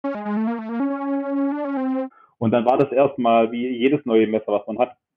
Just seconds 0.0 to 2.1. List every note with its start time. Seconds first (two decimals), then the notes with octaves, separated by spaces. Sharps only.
0.04 C#4
0.15 G#3
0.25 G#3
0.37 A3
0.47 A#3
0.59 A3
0.69 A#3
0.80 C#4
0.90 C#4
1.52 D4
1.65 C#4
1.77 C4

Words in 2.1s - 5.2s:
Und dann war das erstmal wie jedes neue Messer, was man hat.